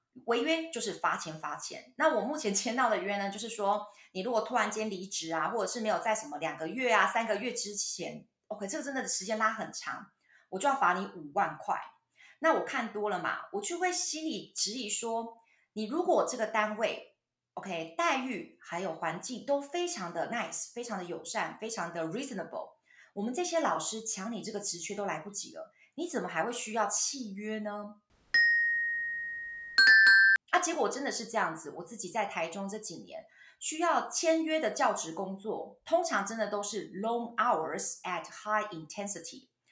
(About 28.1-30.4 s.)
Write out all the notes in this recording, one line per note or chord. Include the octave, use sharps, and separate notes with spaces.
A#6
G6
A6
G6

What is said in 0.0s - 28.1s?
违约就是罚钱罚钱。那我目前签到的约呢，就是说你如果突然间离职啊，或者是没有在什么两个月啊、三个月之前，OK？这个真的时间拉很长，我就要罚你五万块。那我看多了嘛，我就会心里质疑说，你如果这个单位，OK？待遇还有环境都非常的 nice，非常的友善，非常的 reasonable。我们这些老师抢你这个职缺都来不及了，你怎么还会需要契约呢？